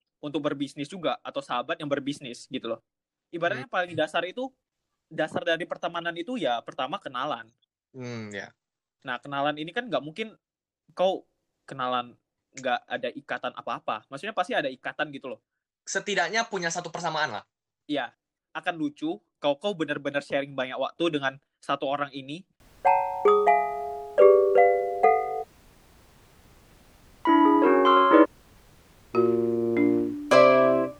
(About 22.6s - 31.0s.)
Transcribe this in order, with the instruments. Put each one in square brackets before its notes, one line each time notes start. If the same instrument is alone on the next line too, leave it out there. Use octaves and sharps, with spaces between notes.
[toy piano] C#5 F#5 G5 A5 A#5
G#4 D#6
E5 F5 G#5
G4 G#4 B4 D5
B4 D5 F5
A4 F5 F#5
[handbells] D4 E4 B5
G#4
C#4 F#4 A#4 C#5
C6 D6 E6 F6
C#5
D#4 E4 G#4 B4 C#5 D5
[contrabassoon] A#2 [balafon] F#4
[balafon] D4
[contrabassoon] C3 [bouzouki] E4 C5 E5 [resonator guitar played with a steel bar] D5